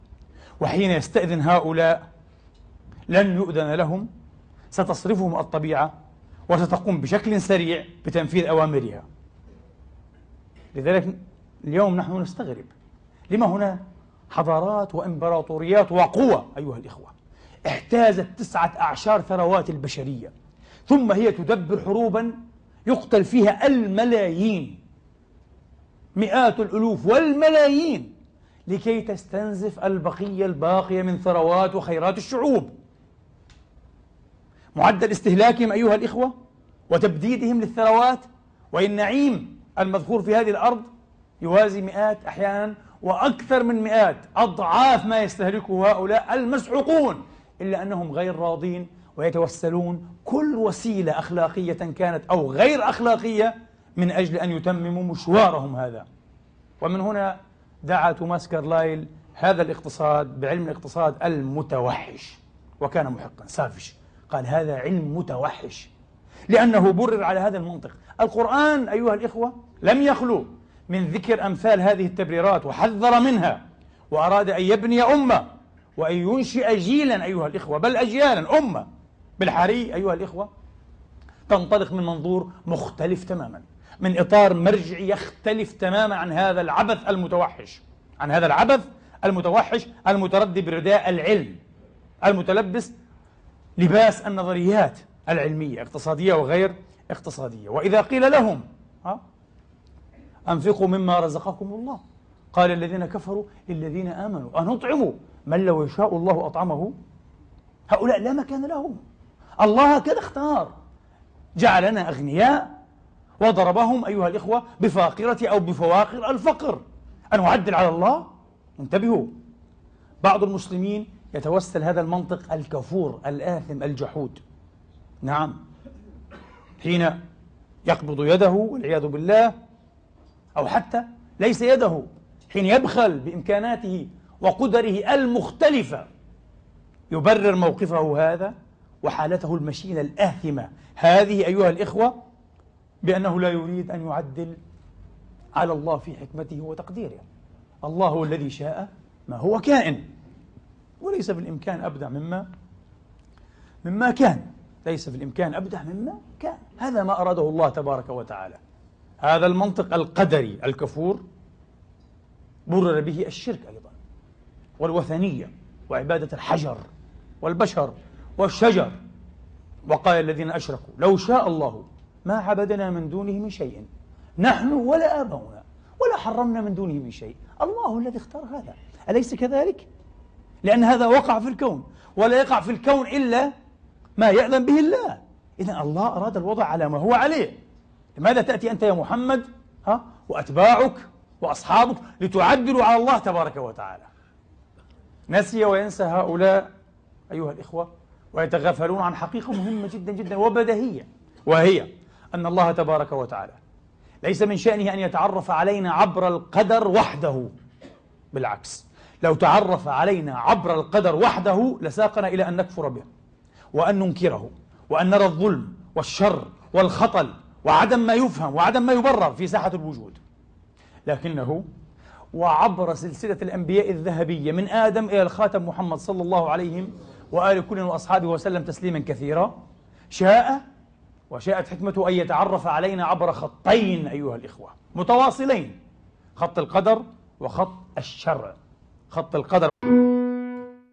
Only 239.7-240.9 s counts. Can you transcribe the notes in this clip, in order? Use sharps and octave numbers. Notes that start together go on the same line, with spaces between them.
B3